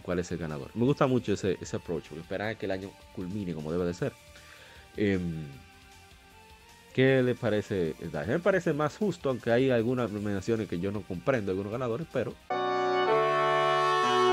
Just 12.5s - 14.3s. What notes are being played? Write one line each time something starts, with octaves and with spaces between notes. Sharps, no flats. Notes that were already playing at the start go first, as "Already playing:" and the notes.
Already playing: B2 F#3 C#4 D5 F#5
D3 A3 D4 F#4 A4
B2